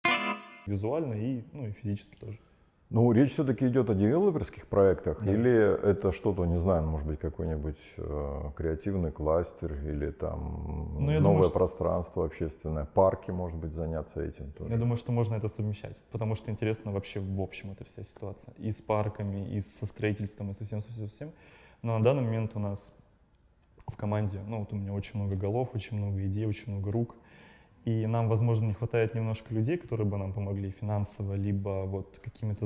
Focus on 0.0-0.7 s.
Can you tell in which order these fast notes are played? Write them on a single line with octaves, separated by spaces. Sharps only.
F4 B3 D5 E4 G#3